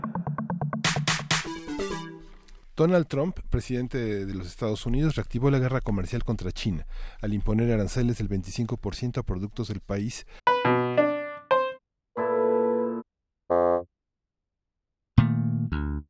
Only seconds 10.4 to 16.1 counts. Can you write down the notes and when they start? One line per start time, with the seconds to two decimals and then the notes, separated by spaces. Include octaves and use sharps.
10.47 B4
10.65 B2
10.97 D4
11.51 C5
12.17 A#2 E4 A4 B4
13.50 F2
15.18 A#2 D#3 A3
15.72 D2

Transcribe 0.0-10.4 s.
Donald Trump, presidente de los Estados Unidos, reactivó la guerra comercial contra China al imponer aranceles del 25% a productos del país